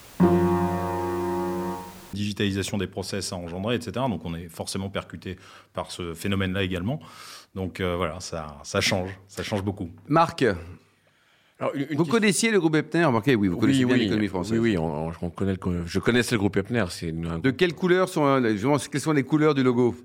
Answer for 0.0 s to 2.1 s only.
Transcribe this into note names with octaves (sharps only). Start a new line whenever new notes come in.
F#2 F3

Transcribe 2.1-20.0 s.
digitalisation des process à engendrer, etc. Donc, on est forcément percuté par ce phénomène-là également. Donc, euh, voilà, ça change, ça change beaucoup. Marc, Alors, une- une vous connaissiez le groupe Epner Remarquez, oui, vous connaissez oui, bien oui, l'économie française. Oui, oui, on, on connaît le, je connaissais le groupe Epner. C'est une- un- De quelles couleurs sont, euh, justement, quelles sont les couleurs du logo